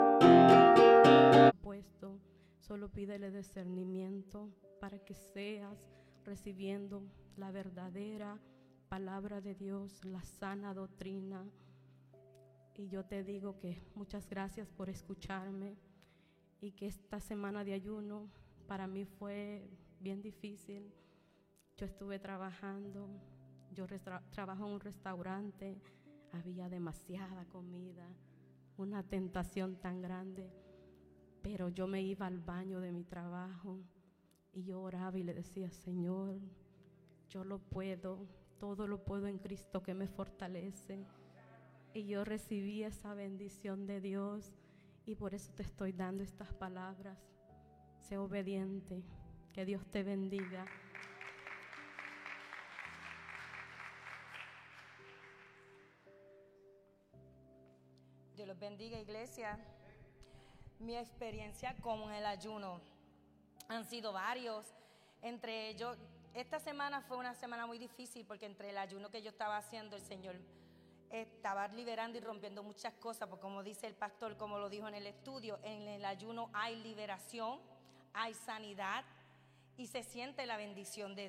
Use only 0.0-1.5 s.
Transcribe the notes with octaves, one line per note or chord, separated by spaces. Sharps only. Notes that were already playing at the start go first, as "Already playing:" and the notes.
Already playing: A#3 D4 G4
C3 F3 C4
A#3 G4 A#4
A#3 G4 A#4
C3 A#3 D4
C3 A#3 D4